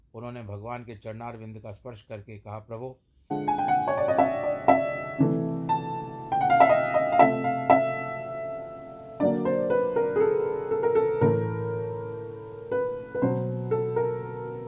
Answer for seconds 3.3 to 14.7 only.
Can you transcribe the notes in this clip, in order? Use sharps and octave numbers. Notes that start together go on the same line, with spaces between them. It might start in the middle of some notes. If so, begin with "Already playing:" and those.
Already playing: D3 F3 G#3 F#5
G#5
G5
F#5
C#5
D5
D#5
E5
D5
E5
C3 E3 A3
A5
G5
F#5
F5
E5
D#5
D#5
F5
C3 F3 A3 E5
F5
E5
D3 F#3 A#3 D5
C5
B4
A#4
G#4
A4
A4
A#4
A4
A2 E3 A3 A#4
B4
B4
B2 F#3 B3 C5
A4
A#4